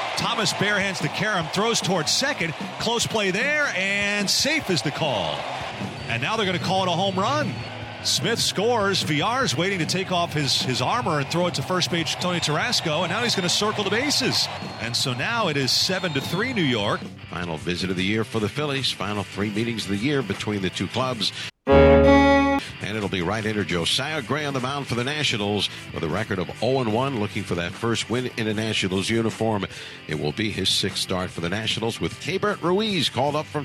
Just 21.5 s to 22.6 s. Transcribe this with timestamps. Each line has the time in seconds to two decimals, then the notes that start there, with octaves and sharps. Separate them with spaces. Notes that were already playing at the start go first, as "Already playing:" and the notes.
21.67 D#2 C#3
22.05 C#4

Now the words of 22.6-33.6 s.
And it'll be right-hander Josiah Gray on the mound for the Nationals with a record of 0-1 looking for that first win in a Nationals uniform. It will be his sixth start for the Nationals with Keibert Ruiz called up from